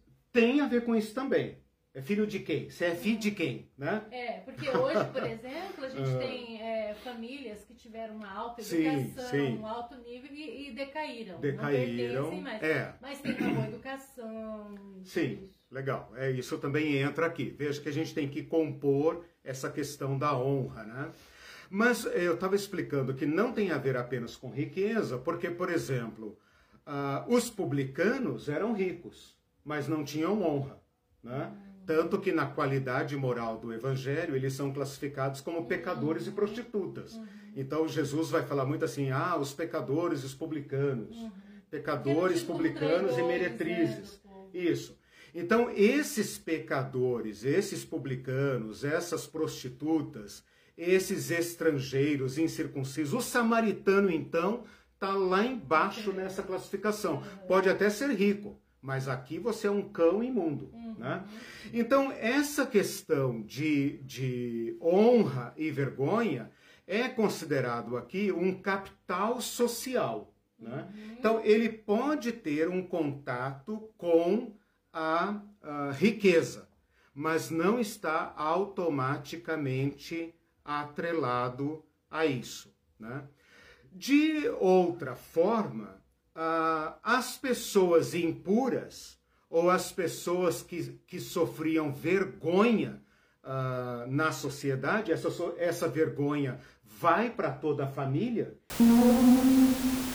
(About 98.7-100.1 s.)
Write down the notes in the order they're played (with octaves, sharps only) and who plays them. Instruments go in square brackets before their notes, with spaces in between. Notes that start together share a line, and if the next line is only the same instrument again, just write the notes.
[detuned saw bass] A#3
B3
C4
B3
C4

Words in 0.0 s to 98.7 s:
Tem a ver com isso também. É filho de quem? Você é filho de quem, né? É, porque hoje, por exemplo, a gente uh, tem é, famílias que tiveram uma alta educação, sim, sim. um alto nível e, e decaíram. Decaíram, mais. É. Mas tem uma boa educação. Sim, isso. legal. É, isso também entra aqui. Veja que a gente tem que compor essa questão da honra, né? Mas eu estava explicando que não tem a ver apenas com riqueza, porque, por exemplo, uh, os publicanos eram ricos, mas não tinham honra, né? Hum. Tanto que na qualidade moral do evangelho, eles são classificados como pecadores e prostitutas. Então Jesus vai falar muito assim: ah, os pecadores e os publicanos. Pecadores, publicanos e meretrizes. Né, Isso. Então, esses pecadores, esses publicanos, essas prostitutas, esses estrangeiros incircuncisos, o samaritano, então, está lá embaixo nessa classificação. Pode até ser rico, mas aqui você é um cão imundo. Uhum. Né? Então, essa questão de, de honra e vergonha é considerado aqui um capital social. Né? Uhum. Então, ele pode ter um contato com a, a riqueza, mas não está automaticamente atrelado a isso. Né? De outra forma, uh, as pessoas impuras ou as pessoas que, que sofriam vergonha uh, na sociedade, essa, essa vergonha vai para toda a família.